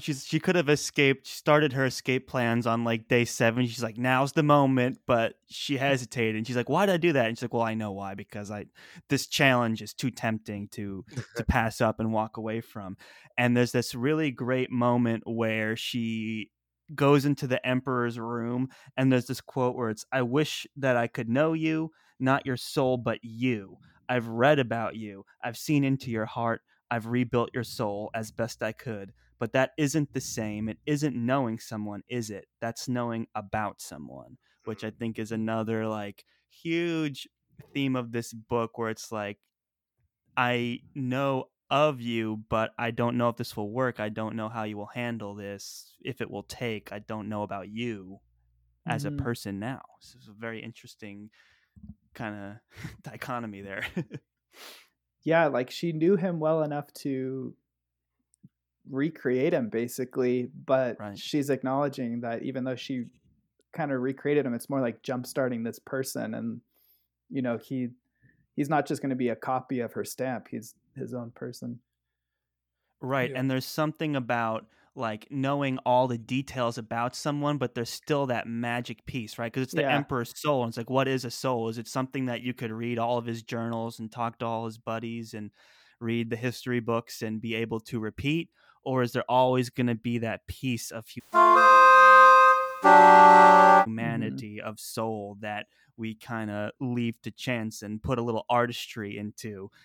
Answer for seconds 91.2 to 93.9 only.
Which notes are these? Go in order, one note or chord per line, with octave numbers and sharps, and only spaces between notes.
A3 F4 F5
C5 D#6
F#3 D4 G4